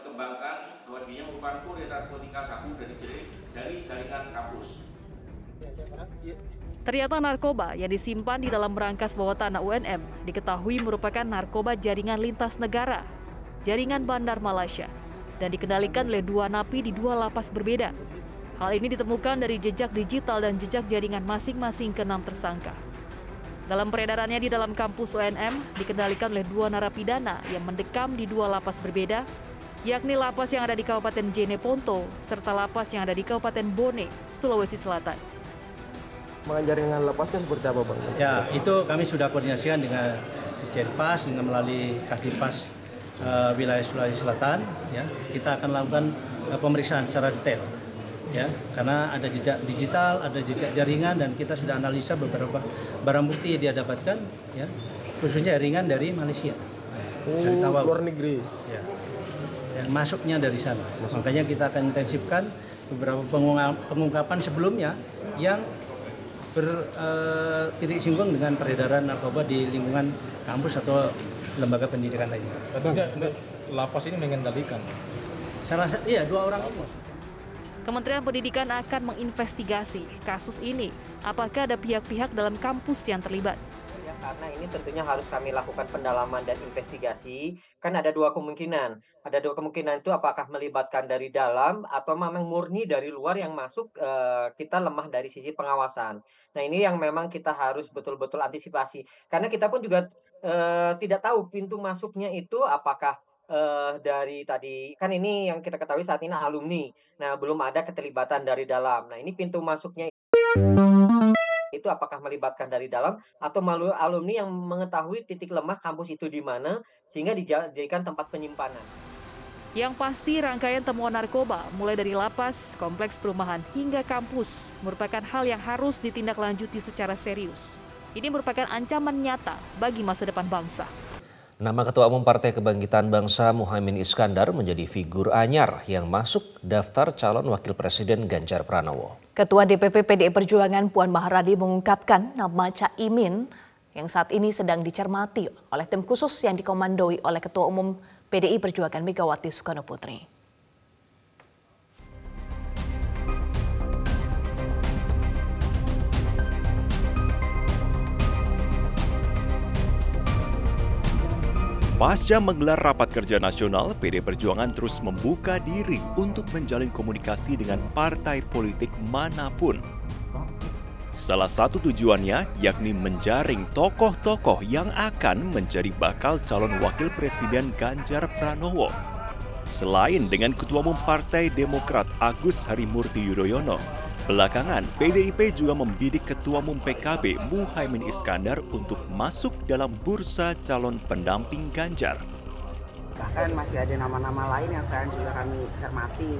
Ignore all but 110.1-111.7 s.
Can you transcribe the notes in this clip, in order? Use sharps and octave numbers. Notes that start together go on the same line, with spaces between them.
A#4
G2
G3
A#3
A3
E5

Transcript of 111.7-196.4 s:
itu apakah melibatkan dari dalam atau malu alumni yang mengetahui titik lemah kampus itu di mana sehingga dijadikan tempat penyimpanan. Yang pasti rangkaian temuan narkoba mulai dari lapas, kompleks perumahan hingga kampus merupakan hal yang harus ditindaklanjuti secara serius. Ini merupakan ancaman nyata bagi masa depan bangsa. Nama Ketua Umum Partai Kebangkitan Bangsa Muhaimin Iskandar menjadi figur anyar yang masuk daftar calon wakil presiden Ganjar Pranowo. Ketua DPP PDI Perjuangan Puan Maharani mengungkapkan nama Cak Imin yang saat ini sedang dicermati oleh tim khusus yang dikomandoi oleh Ketua Umum PDI Perjuangan Megawati Soekarno Putri. Pasca menggelar rapat kerja nasional, PD Perjuangan terus membuka diri untuk menjalin komunikasi dengan partai politik mana pun. Salah satu tujuannya yakni menjaring tokoh-tokoh yang akan menjadi bakal calon wakil presiden Ganjar Pranowo. Selain dengan Ketua Umum Partai Demokrat Agus Harimurti Yudhoyono, Belakangan, PDIP juga membidik Ketua Umum PKB Muhaimin Iskandar untuk masuk dalam bursa calon pendamping Ganjar. Bahkan masih ada nama-nama lain yang sekarang juga kami cermati.